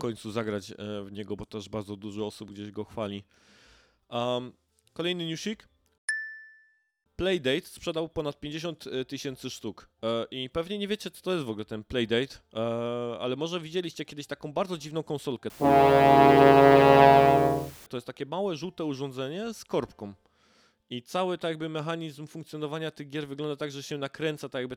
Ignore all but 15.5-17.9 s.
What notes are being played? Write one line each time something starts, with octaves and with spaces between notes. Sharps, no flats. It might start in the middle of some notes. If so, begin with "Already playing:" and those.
D#2 C#3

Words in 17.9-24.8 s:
To jest takie małe, żółte urządzenie z korbką. I cały tak jakby mechanizm funkcjonowania tych gier wygląda tak, że się nakręca tak jakby